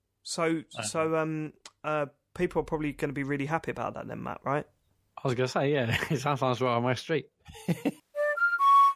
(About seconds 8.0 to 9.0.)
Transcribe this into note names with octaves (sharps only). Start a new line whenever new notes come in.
D5
F6
C#6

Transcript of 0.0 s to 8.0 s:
So, Uh-huh. so um, uh, people are probably going to be really happy about that, then, Matt. Right? I was going to say, yeah, it sounds like right on my street.